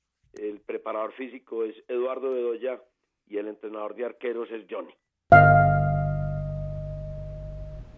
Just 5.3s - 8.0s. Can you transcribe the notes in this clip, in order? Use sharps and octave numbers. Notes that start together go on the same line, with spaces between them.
G1 D#5 F5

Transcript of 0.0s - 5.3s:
el preparador físico es Eduardo Bedoya y el entrenador de arqueros es Johnny.